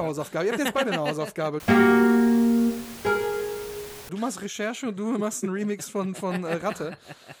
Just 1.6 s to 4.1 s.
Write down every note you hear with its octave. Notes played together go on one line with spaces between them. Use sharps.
A#3 F#4 G4
G#4 A#4